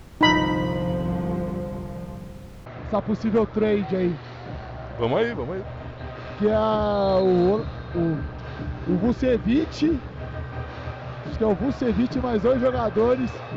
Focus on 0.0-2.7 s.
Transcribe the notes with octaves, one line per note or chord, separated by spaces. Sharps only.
G1 C2 F3 D#4 B5